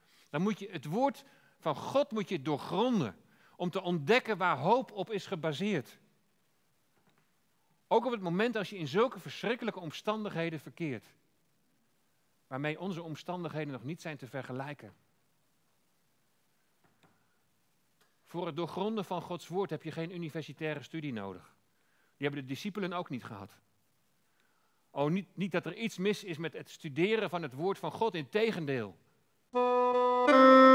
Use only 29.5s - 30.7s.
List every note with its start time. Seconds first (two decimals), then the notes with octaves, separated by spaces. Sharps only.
29.55 B3
29.94 B3
30.27 D4
30.32 C4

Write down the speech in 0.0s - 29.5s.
Dan moet je het woord van God moet je doorgronden om te ontdekken waar hoop op is gebaseerd. Ook op het moment als je in zulke verschrikkelijke omstandigheden verkeert, waarmee onze omstandigheden nog niet zijn te vergelijken. Voor het doorgronden van Gods woord heb je geen universitaire studie nodig. Die hebben de discipelen ook niet gehad. Oh, niet, niet dat er iets mis is met het studeren van het woord van God, in tegendeel.